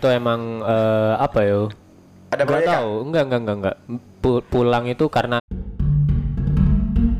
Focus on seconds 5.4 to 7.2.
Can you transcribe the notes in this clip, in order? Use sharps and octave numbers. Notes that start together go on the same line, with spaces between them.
F3
D3
A#2
C3
D3
G3
A3
A#3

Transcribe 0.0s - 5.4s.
tuh emang eh, apa yo? Ada Enggak proyek tahu, enggak enggak enggak enggak. Pu- pulang itu karena